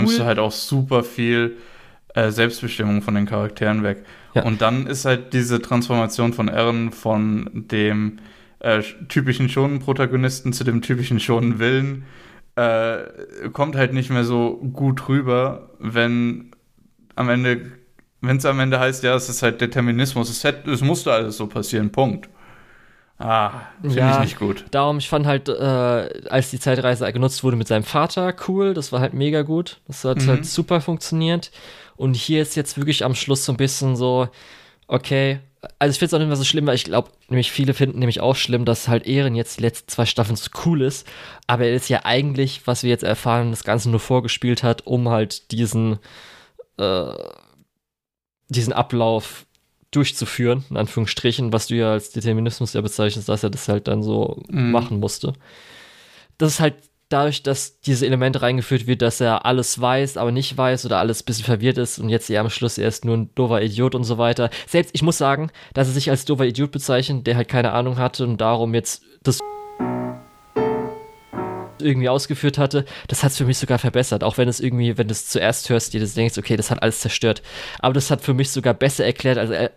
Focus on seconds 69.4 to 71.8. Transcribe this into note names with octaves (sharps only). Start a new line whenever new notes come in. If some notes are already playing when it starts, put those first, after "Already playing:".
Already playing: G#4
B1 B2 F#3
C#2 B2 F#3 A4
A1 A2 F#3